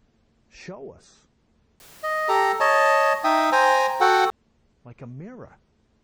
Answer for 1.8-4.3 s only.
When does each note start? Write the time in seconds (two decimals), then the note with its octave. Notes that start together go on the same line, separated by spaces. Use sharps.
2.03 D#5
2.29 G4 A4 A#5
2.60 C#5 D#5 A5
3.24 D#4 E5 G5 D#6
3.52 C5 G5 G#5 A#5
4.01 F#4 A4 F#5 G5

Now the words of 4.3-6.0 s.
like a mirror,